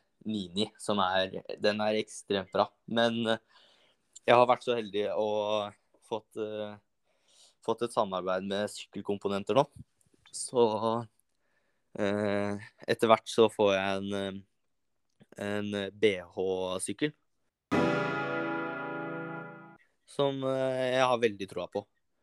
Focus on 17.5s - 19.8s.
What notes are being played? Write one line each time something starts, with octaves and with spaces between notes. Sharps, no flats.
C#3 E3 G3 B3